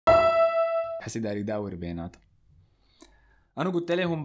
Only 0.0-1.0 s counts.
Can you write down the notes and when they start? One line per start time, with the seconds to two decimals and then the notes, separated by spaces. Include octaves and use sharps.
0.07 E5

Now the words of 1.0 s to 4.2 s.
حسي داري يداور بيناتهم. أنا قلت لهم